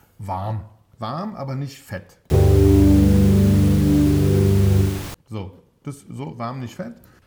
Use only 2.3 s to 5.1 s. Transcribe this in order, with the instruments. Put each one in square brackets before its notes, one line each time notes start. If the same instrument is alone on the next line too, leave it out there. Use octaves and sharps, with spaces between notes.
[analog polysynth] D2 G2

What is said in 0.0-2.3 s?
warm. Warm, aber nicht fett.